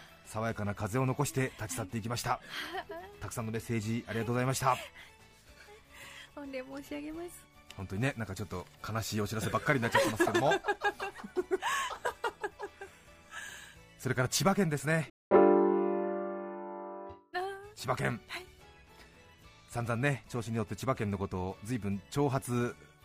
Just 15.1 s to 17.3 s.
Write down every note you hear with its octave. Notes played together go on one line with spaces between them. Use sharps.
G3 D4 F4 A4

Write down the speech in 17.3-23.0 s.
あ千葉県、散々ね調子に乗って千葉県のことを随分挑発